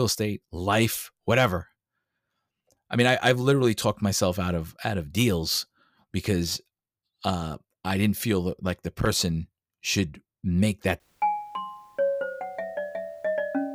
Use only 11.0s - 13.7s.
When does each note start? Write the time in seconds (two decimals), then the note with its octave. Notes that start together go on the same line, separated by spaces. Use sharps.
11.22 G#5
11.55 C6
11.99 C#5
12.21 C5
12.41 F#5
12.58 E5
12.77 D5
12.95 E5
13.24 D#5
13.38 D5
13.55 C#4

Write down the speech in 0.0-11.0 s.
estate, life, whatever. I mean, I, have literally talked myself out of out of deals because uh, I didn't feel like the person should make that